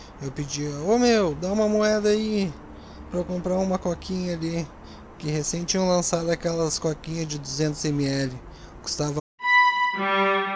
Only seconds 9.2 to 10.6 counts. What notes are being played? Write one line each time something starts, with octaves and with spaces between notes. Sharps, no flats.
B5
G3